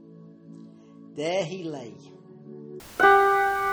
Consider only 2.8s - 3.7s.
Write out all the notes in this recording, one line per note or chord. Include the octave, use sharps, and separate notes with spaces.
G4 F#5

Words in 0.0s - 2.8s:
There he lay.